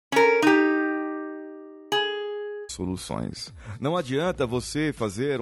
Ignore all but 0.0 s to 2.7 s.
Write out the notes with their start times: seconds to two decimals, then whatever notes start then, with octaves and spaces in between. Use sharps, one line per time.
0.12 C#4 A#4
0.42 D#4 G4
1.92 G#4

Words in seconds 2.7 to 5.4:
soluções. Não adianta você fazer